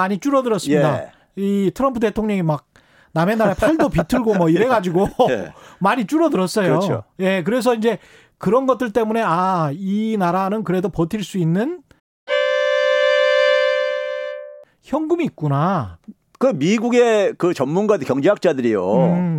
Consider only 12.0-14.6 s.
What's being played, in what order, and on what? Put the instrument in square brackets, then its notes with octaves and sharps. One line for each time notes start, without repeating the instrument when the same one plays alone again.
[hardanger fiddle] C5 D5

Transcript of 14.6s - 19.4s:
현금이 있구나. 그 미국의 그 전문가들 경제학자들이요. 음.